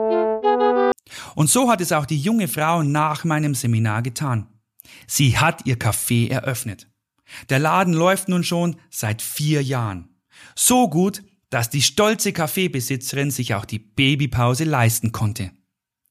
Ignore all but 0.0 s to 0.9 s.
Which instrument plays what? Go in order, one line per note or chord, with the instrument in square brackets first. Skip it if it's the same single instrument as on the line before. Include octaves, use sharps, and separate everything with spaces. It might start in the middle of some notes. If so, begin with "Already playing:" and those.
Already playing: [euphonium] A3
[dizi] F4
[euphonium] B3 [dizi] G#4
[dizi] G#4
G4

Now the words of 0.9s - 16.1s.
Und so hat es auch die junge Frau nach meinem Seminar getan. Sie hat ihr Café eröffnet. Der Laden läuft nun schon seit vier Jahren. So gut, dass die stolze Kaffeebesitzerin sich auch die Babypause leisten konnte.